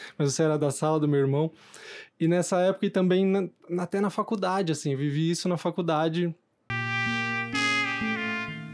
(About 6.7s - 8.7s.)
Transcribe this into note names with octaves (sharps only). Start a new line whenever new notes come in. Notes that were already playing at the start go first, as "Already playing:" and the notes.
Already playing: A#2 G4
A#3
C#4 G#4
G4
A3
F4
D#3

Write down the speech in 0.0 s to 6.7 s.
mas você era da sala do meu irmão. E nessa época e também na, até na faculdade, assim, vivi isso na faculdade